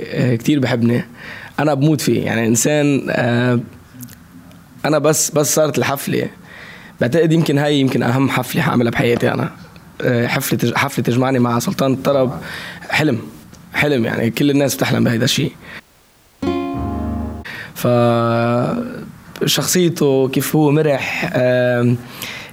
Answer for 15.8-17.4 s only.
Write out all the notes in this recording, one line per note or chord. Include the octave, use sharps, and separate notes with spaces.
C#4 F4
D#2 G#2